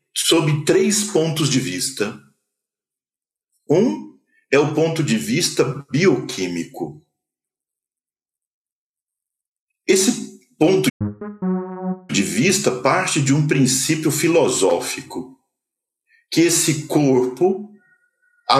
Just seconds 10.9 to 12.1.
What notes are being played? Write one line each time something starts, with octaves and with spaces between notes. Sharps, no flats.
G#2
G#3
F#3